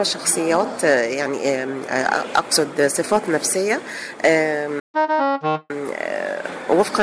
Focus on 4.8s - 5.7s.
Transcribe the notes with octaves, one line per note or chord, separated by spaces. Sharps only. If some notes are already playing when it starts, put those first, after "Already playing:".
D#4
D#4
C#4
D#3